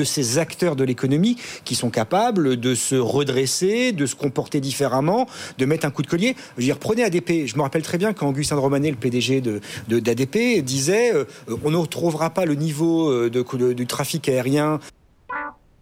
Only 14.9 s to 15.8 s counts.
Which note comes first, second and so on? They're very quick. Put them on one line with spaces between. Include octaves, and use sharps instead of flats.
B4 C#4 D4